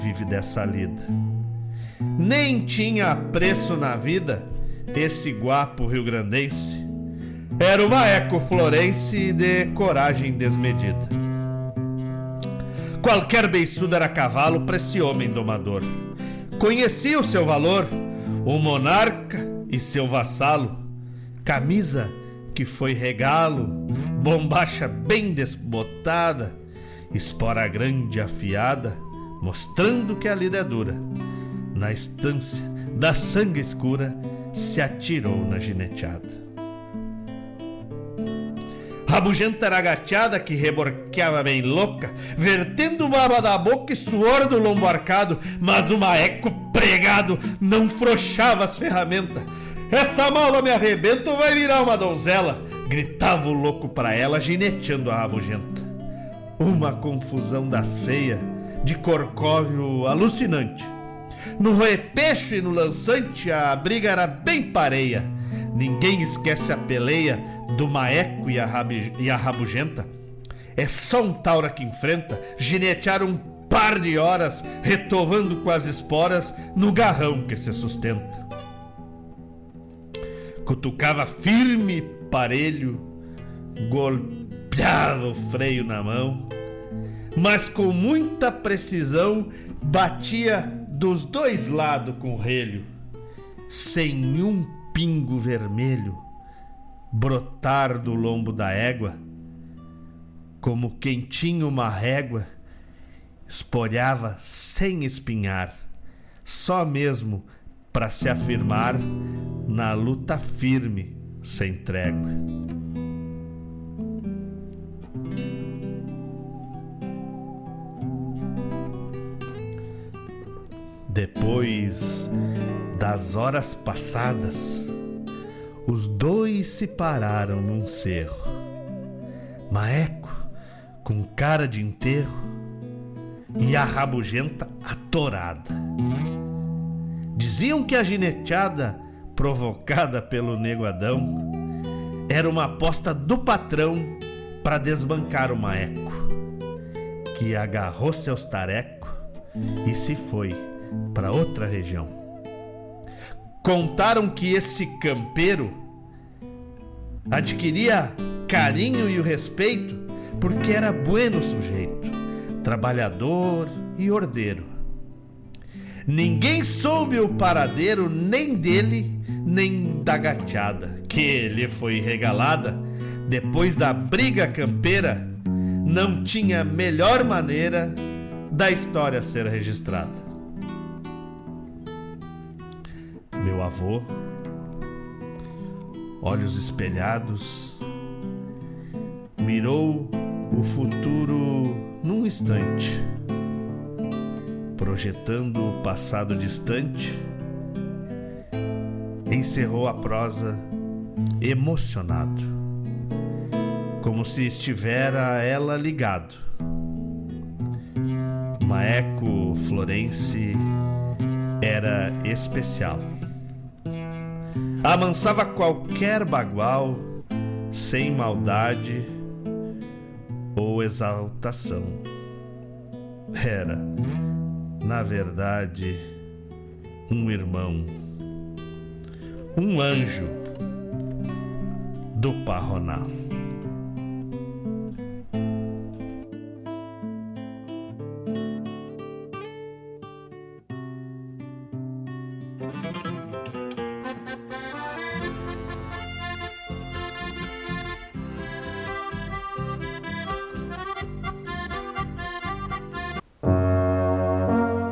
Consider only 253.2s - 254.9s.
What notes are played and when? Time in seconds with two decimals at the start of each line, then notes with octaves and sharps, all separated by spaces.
253.43 F#2
254.52 A#3